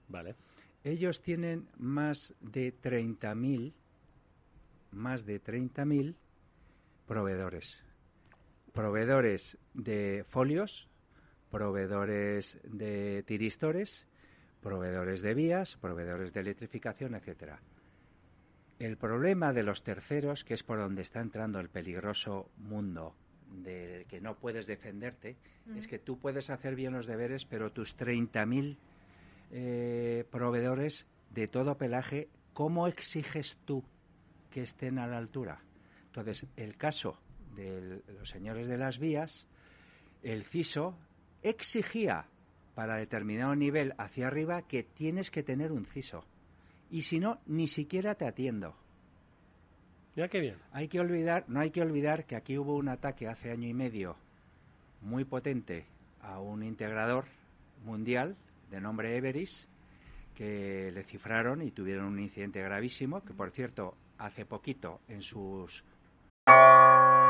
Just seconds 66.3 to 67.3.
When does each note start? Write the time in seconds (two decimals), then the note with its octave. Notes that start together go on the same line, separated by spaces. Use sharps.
66.47 C3 C#5 D6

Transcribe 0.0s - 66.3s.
Vale. Ellos tienen más de 30.000 más de 30.000 proveedores. Proveedores de folios, proveedores de tiristores, proveedores de vías, proveedores de electrificación, etcétera. El problema de los terceros, que es por donde está entrando el peligroso mundo de que no puedes defenderte, es que tú puedes hacer bien los deberes, pero tus 30.000 eh, proveedores de todo pelaje, ¿cómo exiges tú que estén a la altura? Entonces, el caso de los señores de las vías, el CISO exigía para determinado nivel hacia arriba que tienes que tener un CISO. Y si no, ni siquiera te atiendo. Ya qué bien. Hay que olvidar, no hay que olvidar que aquí hubo un ataque hace año y medio muy potente a un integrador mundial de nombre Everis que le cifraron y tuvieron un incidente gravísimo que por cierto hace poquito en sus